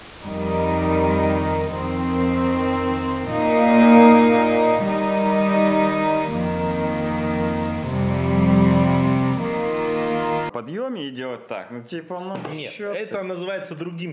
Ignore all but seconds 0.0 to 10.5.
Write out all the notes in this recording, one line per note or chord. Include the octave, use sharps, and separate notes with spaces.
F2 D#3 G3 D#4
F2 D#3 C4
A#2 A#3 D#4
D#3 G3 D#4
F2 D#3 A#3
F2 C3 G3
D#3 A#3 F4